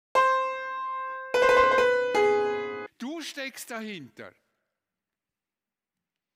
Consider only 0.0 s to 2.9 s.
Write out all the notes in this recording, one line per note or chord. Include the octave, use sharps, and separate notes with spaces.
C5
B4
C5
B4
C5
B4
C5
B4
G#4